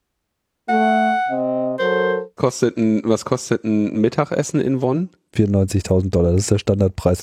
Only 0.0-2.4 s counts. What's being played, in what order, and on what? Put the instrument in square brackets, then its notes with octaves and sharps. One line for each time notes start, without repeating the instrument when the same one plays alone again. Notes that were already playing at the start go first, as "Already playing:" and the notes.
[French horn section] A3 [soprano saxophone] F#5
[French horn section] C3 C4 D#5
[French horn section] F#3 A4 A#4 [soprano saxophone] C5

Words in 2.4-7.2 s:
kostet ein, was kostet ein Mittagessen in Won? 94.000 Dollar. Das ist der Standardpreis